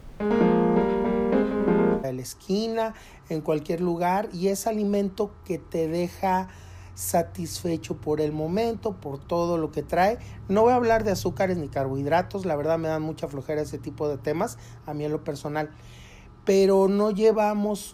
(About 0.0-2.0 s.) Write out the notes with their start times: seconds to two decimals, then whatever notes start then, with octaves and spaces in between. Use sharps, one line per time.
0.20 G#3
0.31 A#3
0.41 F3 G#3
0.76 G3 A#3
1.04 G3 A#3
1.32 G#3 C4
1.51 G#3
1.60 G3
1.68 F3 G#3
1.78 A#3